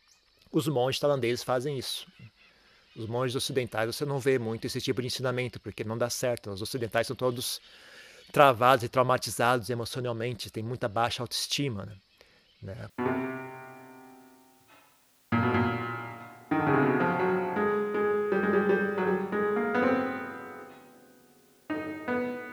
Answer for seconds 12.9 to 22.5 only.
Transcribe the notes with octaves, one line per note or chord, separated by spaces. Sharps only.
B2
C3
A#2
B2
A#2
D#3
D3
C#3
C3
B2
F3
F#3
G#3
G#3
G3
G#3
G3
G3
F#3
G3
G#3
A#3
B3
C4
D#4
B3